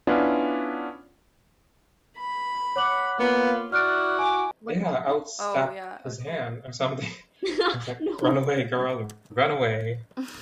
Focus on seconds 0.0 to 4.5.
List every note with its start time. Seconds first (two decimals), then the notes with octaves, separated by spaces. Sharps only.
0.07 B3 C#4 D4 E4 F4
2.17 B5
2.76 C#5 F#5 D6 F#7
3.19 A#3 B3 F4
3.72 E4 F#4 D5 F6 F#6 D7
4.19 G#5 D6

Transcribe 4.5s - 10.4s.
What- Yeah, I would Oh, yeah, his okay. hand or something. It's like, no. run away, girl, run away.